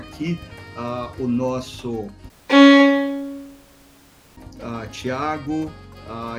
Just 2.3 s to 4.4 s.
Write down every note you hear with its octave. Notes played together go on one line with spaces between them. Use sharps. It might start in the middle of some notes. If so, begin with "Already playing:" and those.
C#4